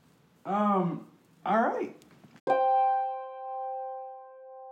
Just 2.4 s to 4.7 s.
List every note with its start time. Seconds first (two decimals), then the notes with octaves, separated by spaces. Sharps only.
2.47 C5 G5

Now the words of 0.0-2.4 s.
Um. All right.